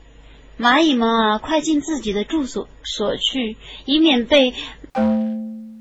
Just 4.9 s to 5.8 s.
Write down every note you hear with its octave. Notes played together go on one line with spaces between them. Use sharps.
A3 C5 G5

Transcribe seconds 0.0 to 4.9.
蚂蚁们啊，快进自己的住所所去，以免被